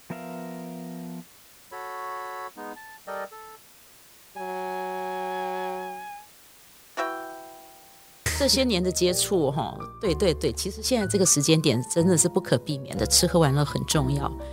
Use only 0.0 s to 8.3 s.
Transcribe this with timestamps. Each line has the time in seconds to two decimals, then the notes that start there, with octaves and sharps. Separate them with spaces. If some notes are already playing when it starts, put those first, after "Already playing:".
0.10 F3 B3 A#4 E5 F5
1.72 F#4 A4 C#5 B5
2.57 G#3 B3 D#4
2.76 A5
3.07 G3 A4 A#4 D5 D#5 G5
3.32 A4
4.37 F#3 G#5
6.97 E3 F#4 E5 G5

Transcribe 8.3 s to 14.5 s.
这些年的接触，哈，对对对，其实现在这个时间点真的是不可避免的，吃喝玩乐很重要。